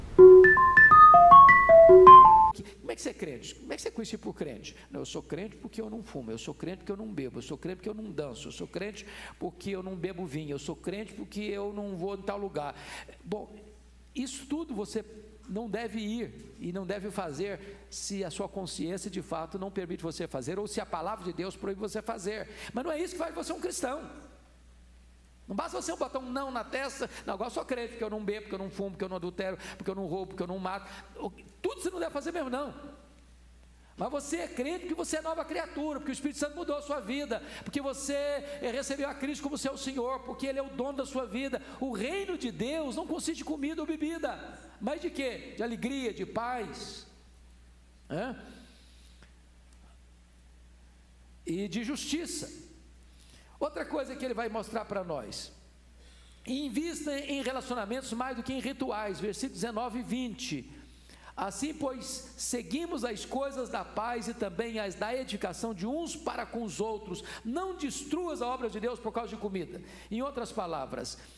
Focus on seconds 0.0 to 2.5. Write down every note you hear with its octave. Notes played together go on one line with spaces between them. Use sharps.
F#4
A6
C6
A6
D#6
F5
C#6
B6
E5
F#4
C6
A5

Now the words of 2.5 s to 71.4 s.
Como é que você é crente? Como é que você é conhecido por crente? Não, eu sou crente porque eu não fumo, eu sou crente porque eu não bebo, eu sou crente porque eu não danço, eu sou crente porque eu não bebo vinho, eu sou crente porque eu não vou em tal lugar. Bom, isso tudo você não deve ir e não deve fazer se a sua consciência de fato não permite você fazer ou se a palavra de Deus proíbe você fazer. Mas não é isso que faz você um cristão. Não basta você botar um não na testa, não, agora eu sou crente, porque eu não bebo, porque eu não fumo, porque eu não adultero, porque eu não roubo, porque eu não mato. Tudo você não deve fazer mesmo, não. Mas você é crente porque você é nova criatura, porque o Espírito Santo mudou a sua vida, porque você recebeu a Cristo como seu Senhor, porque Ele é o dono da sua vida. O reino de Deus não consiste de comida ou bebida, mas de quê? De alegria, de paz. É? E de justiça. Outra coisa que ele vai mostrar para nós. Invista em relacionamentos mais do que em rituais, versículos 19 e 20. Assim, pois, seguimos as coisas da paz e também as da edificação de uns para com os outros. Não destruas a obra de Deus por causa de comida. Em outras palavras,